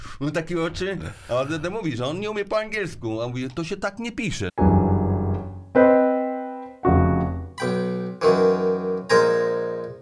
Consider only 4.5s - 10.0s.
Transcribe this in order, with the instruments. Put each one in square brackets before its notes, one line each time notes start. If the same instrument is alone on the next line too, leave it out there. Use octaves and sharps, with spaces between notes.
[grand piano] F#1 G2 E3 F#3 G#5
C4 B4 C5 D#5
F1 C#3 F#4 F#5
[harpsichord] B1 G5 B5
F#2 D#3 E3
A#1 G#3 A#4 C5 G#5 A#5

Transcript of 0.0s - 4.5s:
no takie oczy. A on wtedy mówi, że on nie umie po angielsku. A mówi, to się tak nie pisze.